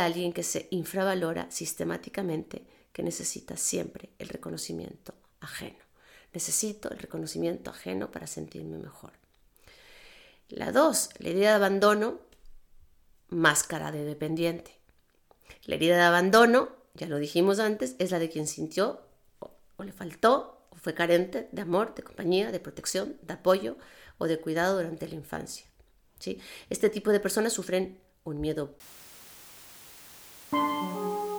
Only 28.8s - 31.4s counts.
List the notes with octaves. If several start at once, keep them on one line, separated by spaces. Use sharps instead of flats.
D4 C6
F#3
G#4
G#4